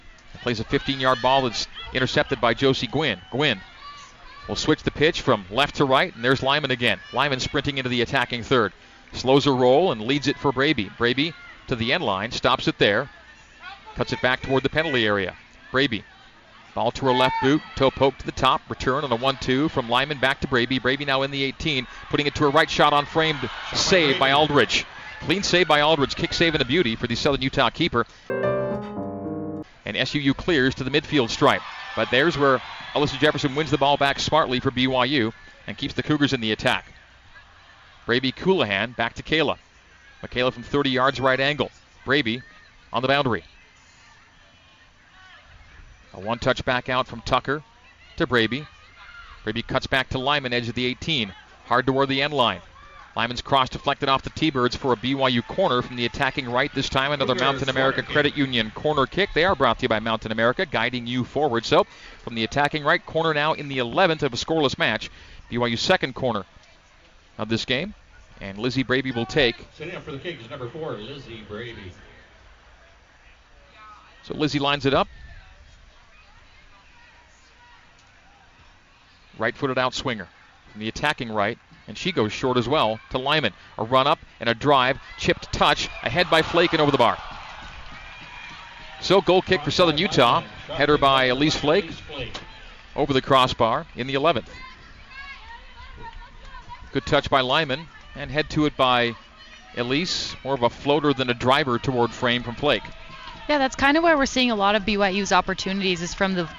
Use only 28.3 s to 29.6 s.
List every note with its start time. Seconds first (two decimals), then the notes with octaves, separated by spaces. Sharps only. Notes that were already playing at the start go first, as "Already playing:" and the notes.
Already playing: B2 G3 B3 A#4 C5 C#5
28.43 C2 D5
28.70 G#3
28.96 G2
29.24 D#3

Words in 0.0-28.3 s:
Plays a 15 yard ball that's intercepted by Josie Gwynn. Gwynn will switch the pitch from left to right, and there's Lyman again. Lyman sprinting into the attacking third. Slows her roll and leads it for Braby. Braby to the end line, stops it there, cuts it back toward the penalty area. Braby Ball to her left boot, toe poke to the top, return on a 1 2 from Lyman back to Braby. Braby now in the 18, putting it to her right shot on framed save by Aldridge. Clean save by Aldridge, kick save and a beauty for the Southern Utah keeper.